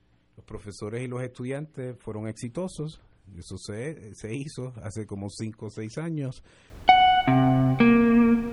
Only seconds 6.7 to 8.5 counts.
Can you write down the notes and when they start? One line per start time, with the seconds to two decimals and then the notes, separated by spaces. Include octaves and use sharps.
6.89 F#5
7.28 C3
7.80 A#3